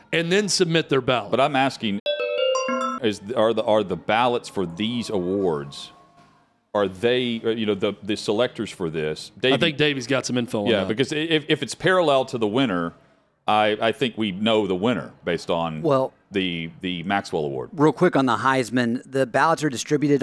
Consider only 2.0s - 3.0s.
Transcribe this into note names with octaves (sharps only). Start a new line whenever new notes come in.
D5
B4
C5
C6
B3
E6